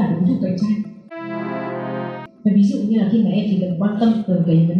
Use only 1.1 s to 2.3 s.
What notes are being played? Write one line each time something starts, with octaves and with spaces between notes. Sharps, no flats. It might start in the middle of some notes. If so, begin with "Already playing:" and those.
Already playing: E4
C3 F3 G#3
D#4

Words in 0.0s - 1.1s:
cả đối thủ cạnh tranh.